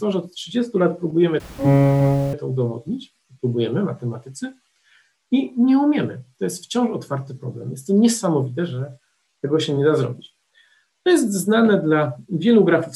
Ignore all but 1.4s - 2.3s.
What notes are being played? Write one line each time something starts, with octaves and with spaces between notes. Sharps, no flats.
C#3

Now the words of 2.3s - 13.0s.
to udowodnić, próbujemy, matematycy, i nie umiemy. To jest wciąż otwarty problem. Jest to niesamowite, że tego się nie da zrobić. To jest znane dla wielu grafów